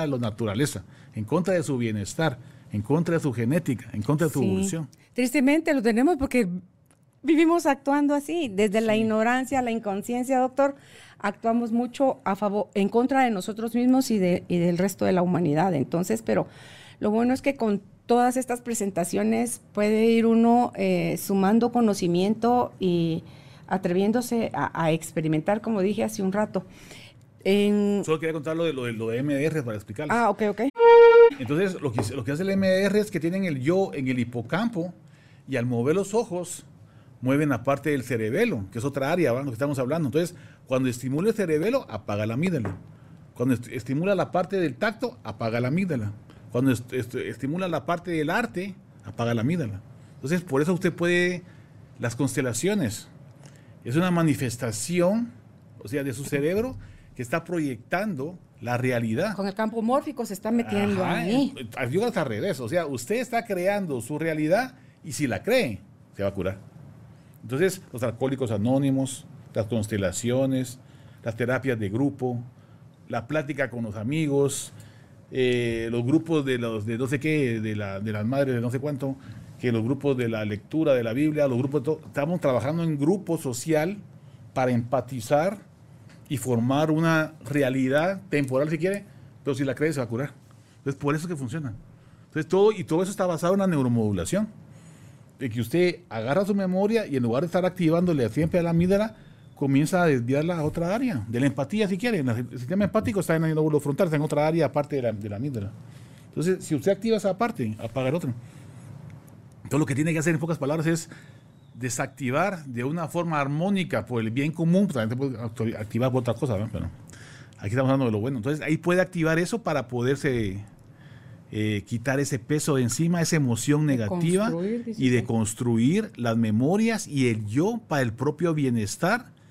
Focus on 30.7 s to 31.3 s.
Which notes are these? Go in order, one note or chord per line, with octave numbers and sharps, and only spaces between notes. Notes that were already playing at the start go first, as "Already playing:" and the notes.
A#4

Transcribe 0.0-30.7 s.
de la naturaleza, en contra de su bienestar, en contra de su genética, en contra de su Sí. evolución. Tristemente lo tenemos porque vivimos actuando así, desde la ignorancia, la inconsciencia, doctor, actuamos mucho a favor, en contra de nosotros mismos y, de, y del resto de la humanidad. Entonces, pero lo bueno es que con todas estas presentaciones puede ir uno eh, sumando conocimiento y atreviéndose a, a experimentar, como dije hace un rato. En, Solo quería contar lo de, lo de, lo de MDR para explicarles. ah, ok, ok.